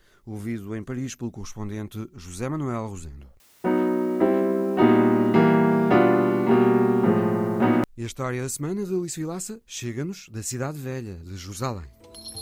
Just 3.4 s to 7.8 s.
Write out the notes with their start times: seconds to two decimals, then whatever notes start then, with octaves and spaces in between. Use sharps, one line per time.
3.64 F#3 B3 D#4
4.20 G3 C4 E4
4.77 A#2 G3 B3 D#4 F#4
5.34 E3 G3 A#3
5.90 B2 G3 B3 D4 F4
6.47 B2 G3 A#3
7.03 A2 F3 G#3
7.60 A#2 F#3 B3 D#4 F#4